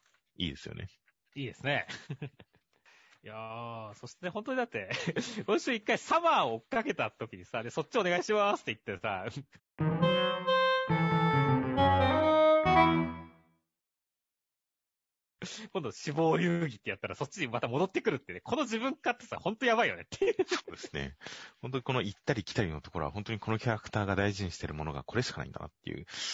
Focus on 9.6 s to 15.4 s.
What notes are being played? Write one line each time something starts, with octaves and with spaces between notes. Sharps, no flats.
D#3
E3
F#3 C5
C5
E3 A4
E3
C#3
C3
C3
F#2 C#4
C#4
C4
D#4
D#4
E2 F#4
E4